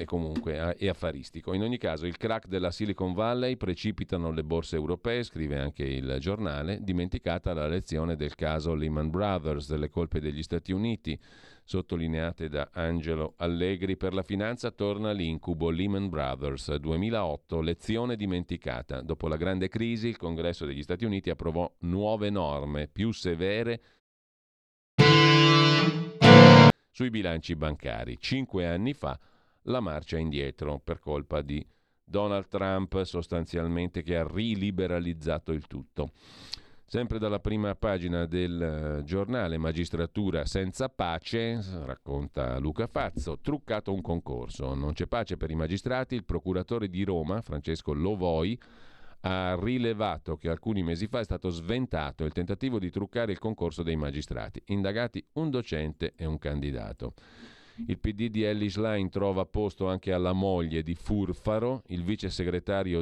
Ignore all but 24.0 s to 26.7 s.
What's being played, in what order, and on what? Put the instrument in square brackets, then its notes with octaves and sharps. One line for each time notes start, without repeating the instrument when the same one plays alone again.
[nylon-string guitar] D3 [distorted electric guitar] E3
[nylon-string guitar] A2 D3 E3 [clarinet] F3 [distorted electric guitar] G3 E4 [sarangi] A#3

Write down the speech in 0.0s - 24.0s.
comunque e affaristico. In ogni caso, il crack della Silicon Valley precipitano le borse europee, scrive anche il giornale, dimenticata la lezione del caso Lehman Brothers, delle colpe degli Stati Uniti, sottolineate da Angelo Allegri. Per la finanza torna l'incubo Lehman Brothers 2008, lezione dimenticata. Dopo la grande crisi, il Congresso degli Stati Uniti approvò nuove norme più severe